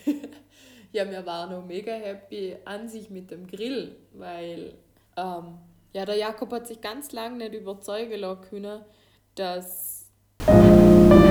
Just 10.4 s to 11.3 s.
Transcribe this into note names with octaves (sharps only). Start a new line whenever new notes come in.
A#1 G#2 F3 D#5
E3 G3 D5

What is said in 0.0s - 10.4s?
ja, wir waren auch mega happy an sich mit dem Grill, weil ähm, ja, der Jakob hat sich ganz lange nicht überzeugen lassen können, dass,